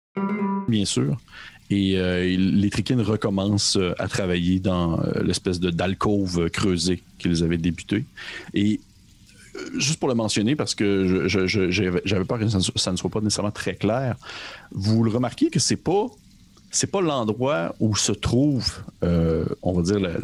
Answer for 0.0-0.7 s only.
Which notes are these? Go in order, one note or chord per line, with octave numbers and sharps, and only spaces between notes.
G3
G#3
G3